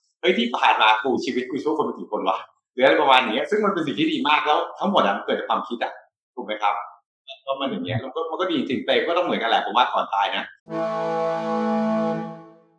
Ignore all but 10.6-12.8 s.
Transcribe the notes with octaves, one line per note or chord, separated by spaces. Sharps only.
E3 A3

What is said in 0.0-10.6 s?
เฮ้ยที่ผ่านมากูชีวิตกูช่วยคนมากี่คนวะหรืออะไรประมาณนี้ซึ่งมันเป็นสิ่งที่ดีมากแล้วทั้งหมดอะมันเกิดจากความคิดอะถูกไหมครับก็มันอย่างเงี้ยแล้วก็มันก็ดีจริงเตก็ต้องเหมือนกันแหละผมว่าก่อนตายนะ